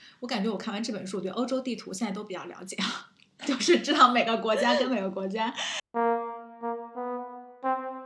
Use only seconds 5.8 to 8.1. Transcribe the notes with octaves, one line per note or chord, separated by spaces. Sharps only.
A#3
A#3
B3
C4